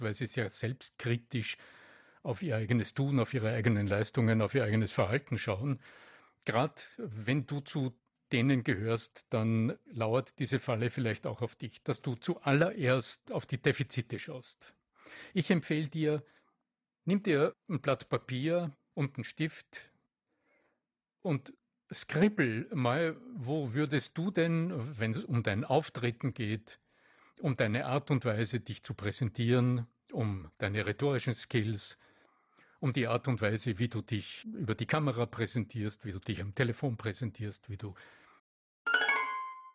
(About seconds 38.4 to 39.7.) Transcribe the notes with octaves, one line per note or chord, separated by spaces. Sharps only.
F6
F#6
G#5
C#6
C6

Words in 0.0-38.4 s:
weil sie sehr selbstkritisch auf ihr eigenes Tun, auf ihre eigenen Leistungen, auf ihr eigenes Verhalten schauen. Gerade wenn du zu denen gehörst, dann lauert diese Falle vielleicht auch auf dich, dass du zuallererst auf die Defizite schaust. Ich empfehle dir, nimm dir ein Blatt Papier und einen Stift und skribbel mal, wo würdest du denn, wenn es um dein Auftreten geht, um deine Art und Weise, dich zu präsentieren, um deine rhetorischen Skills, um die Art und Weise, wie du dich über die Kamera präsentierst, wie du dich am Telefon präsentierst, wie du,